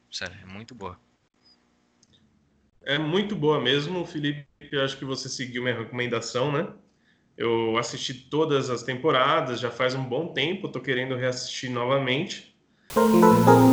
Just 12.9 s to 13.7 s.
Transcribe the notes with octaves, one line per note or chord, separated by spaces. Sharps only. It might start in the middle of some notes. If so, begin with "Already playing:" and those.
A3 A#4 C5
F3
A4 B4
A#2
C4 G#4 A#4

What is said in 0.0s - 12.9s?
Sério, é muito boa. É muito boa mesmo, Felipe. Eu acho que você seguiu minha recomendação, né? Eu assisti todas as temporadas, já faz um bom tempo, tô querendo reassistir novamente.